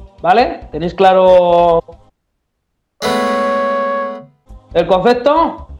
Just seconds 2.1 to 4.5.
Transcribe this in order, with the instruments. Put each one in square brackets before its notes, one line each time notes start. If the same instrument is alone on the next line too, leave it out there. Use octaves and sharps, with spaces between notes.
[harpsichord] G#3 A3 B3 [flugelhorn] C#5